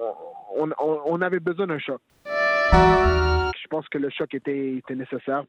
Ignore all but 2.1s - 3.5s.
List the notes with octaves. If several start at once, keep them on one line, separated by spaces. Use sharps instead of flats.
D5 E5
E3 G#3 F#4 F#5 A#5
D#2 F6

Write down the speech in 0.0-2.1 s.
on, avait besoin d'un choc.